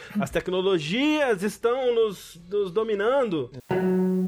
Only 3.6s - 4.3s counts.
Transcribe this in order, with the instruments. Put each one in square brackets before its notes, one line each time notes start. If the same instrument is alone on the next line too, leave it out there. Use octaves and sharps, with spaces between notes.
[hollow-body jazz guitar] F#3